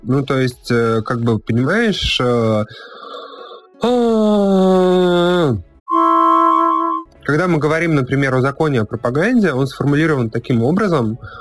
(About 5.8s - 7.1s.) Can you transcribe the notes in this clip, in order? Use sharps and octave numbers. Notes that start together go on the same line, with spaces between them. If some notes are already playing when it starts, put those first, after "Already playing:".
E4 C6 C#6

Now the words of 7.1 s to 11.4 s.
когда мы говорим, например, о законе о пропаганде, он сформулирован таким образом,